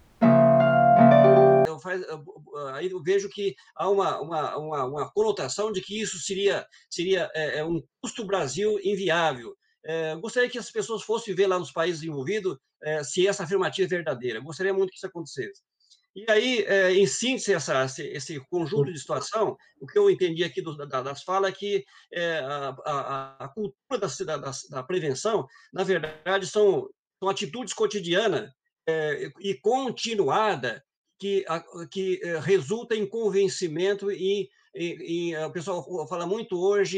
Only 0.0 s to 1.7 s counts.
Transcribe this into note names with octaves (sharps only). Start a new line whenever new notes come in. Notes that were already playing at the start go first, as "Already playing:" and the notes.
C#3 F3 A#3 E5
F5
C#3 F3 A#3 E5
D5
G4
G4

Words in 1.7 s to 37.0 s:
faz, aí eu vejo que há uma, uma, uma, uma conotação de que isso seria, seria é, é um custo Brasil inviável. É, gostaria que as pessoas fossem ver lá nos países envolvidos é, se essa afirmativa é verdadeira. Gostaria muito que isso acontecesse. E aí, é, em síntese, essa, esse, conjunto de situação, o que eu entendi aqui do, da, das falas é que é, a, a, a, cultura da, da, da, prevenção, na verdade, são, são atitudes cotidianas é, e continuada que, a, que é, resulta em convencimento e, e, e, o pessoal fala muito hoje